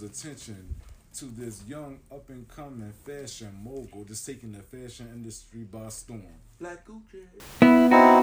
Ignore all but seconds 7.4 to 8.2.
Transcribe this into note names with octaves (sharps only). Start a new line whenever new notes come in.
B3 E4
C4 D#4 E4 F#4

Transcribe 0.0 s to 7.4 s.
attention to this young up and coming fashion mogul just taking the fashion industry by storm. Black Gucci.